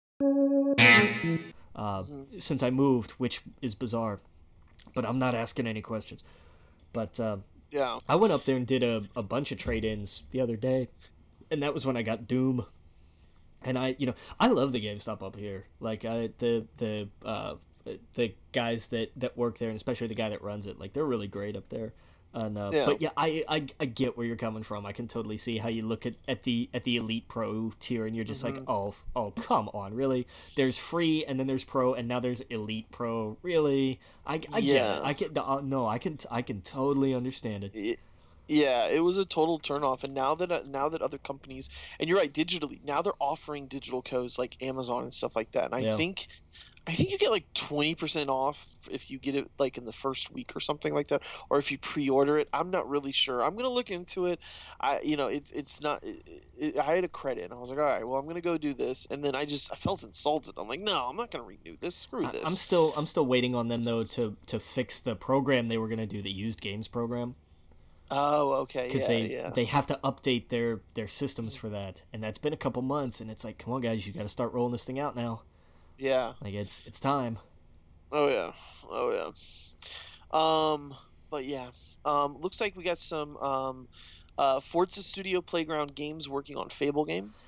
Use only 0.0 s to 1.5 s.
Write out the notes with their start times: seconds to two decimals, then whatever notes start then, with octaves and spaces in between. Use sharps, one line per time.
0.20 C#4
0.79 A#2 B3
0.94 G#3
1.23 E3